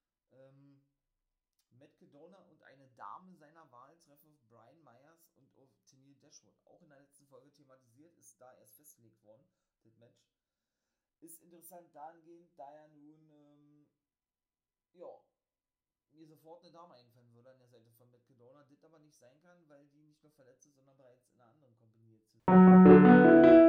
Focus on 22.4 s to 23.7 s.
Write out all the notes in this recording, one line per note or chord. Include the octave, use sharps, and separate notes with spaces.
F#3
F#3
D3
B3
E4
E4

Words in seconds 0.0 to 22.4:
Ähm, Matt Cadona und eine Dame seiner Wahl treffen auf Brian Myers und auf Tennille Dashwood. Auch in der letzten Folge thematisiert, ist da erst festgelegt worden, das Match. Ist interessant dahingehend, da ja nun, ähm, ja, mir sofort eine Dame einfallen würde an der Seite von Matt Cadona, das aber nicht sein kann, weil die nicht nur verletzt ist, sondern bereits in einer anderen Kompanie zu